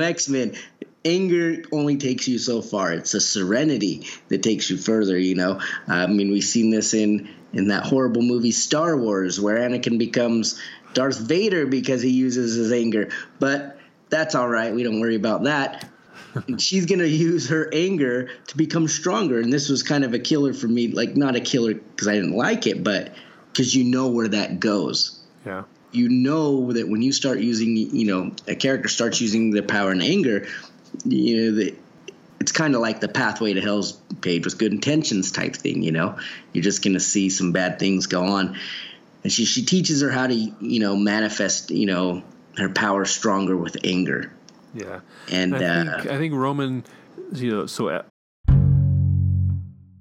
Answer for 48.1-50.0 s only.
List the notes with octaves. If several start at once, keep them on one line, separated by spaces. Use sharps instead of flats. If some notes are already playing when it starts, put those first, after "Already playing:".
F#2 C#3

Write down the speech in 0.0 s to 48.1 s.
X Men. Anger only takes you so far. It's a serenity that takes you further, you know. I mean, we've seen this in in that horrible movie Star Wars, where Anakin becomes Darth Vader because he uses his anger. But that's all right. We don't worry about that. She's gonna use her anger to become stronger, and this was kind of a killer for me. Like not a killer because I didn't like it, but because you know where that goes Yeah. you know that when you start using, you know, a character starts using their power and anger, you know that it's it's kind of like the pathway to hell's page with good intentions type thing. You know, you're just going to see some bad things go on, and she she teaches her how to you know manifest you know her power stronger with anger. Yeah, and, I, think, uh, I think Roman, you know, so